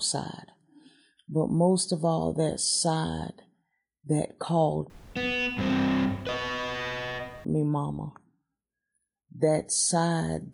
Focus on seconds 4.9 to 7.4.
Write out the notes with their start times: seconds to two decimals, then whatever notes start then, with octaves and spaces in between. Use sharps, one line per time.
5.17 B3
5.58 G2 C4
6.27 B4 D#5